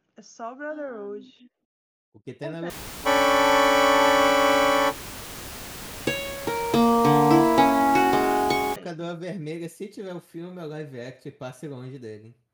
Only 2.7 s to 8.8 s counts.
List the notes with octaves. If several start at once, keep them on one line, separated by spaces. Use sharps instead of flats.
C#4 D4 A4 G5 B5 C#6
C#5
A#4
A#3
D3
E4
C#4
F#4
G#3
C#6